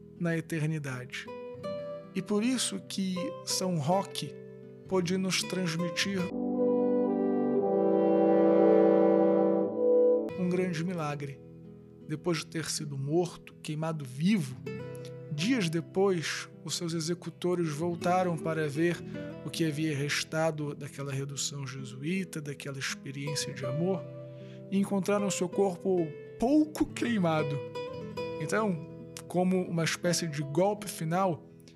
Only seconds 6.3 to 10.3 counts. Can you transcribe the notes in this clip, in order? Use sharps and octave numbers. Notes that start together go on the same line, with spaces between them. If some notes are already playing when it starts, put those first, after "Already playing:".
Already playing: D2 D3 G3 B3
B4
G4
A2 E3 G3 G4
A4
A2 A3 D4 B4